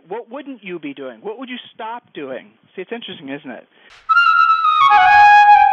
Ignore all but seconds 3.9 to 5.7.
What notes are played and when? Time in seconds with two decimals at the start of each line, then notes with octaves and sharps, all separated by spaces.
4.09 E6
4.15 F6
4.26 E6
4.37 E6
4.48 E6
4.65 D#6
4.81 C#6
4.90 G#5
4.98 F#5
5.06 G#5
5.47 G#5
5.55 G5